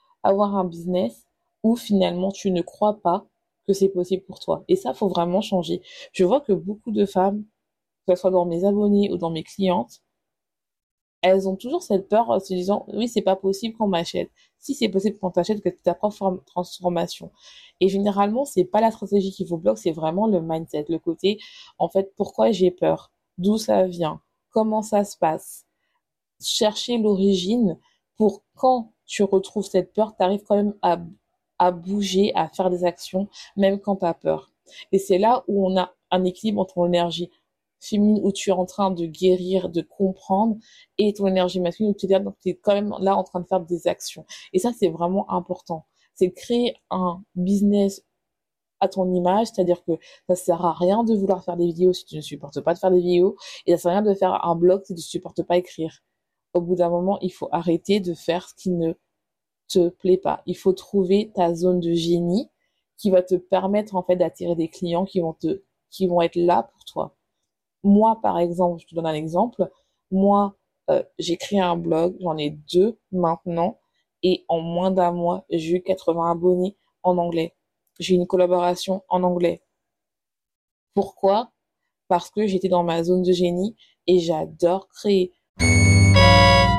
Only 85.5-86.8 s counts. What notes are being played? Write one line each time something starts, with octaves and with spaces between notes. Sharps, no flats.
E2 G2 C#7
A#1 C#5 F5 B5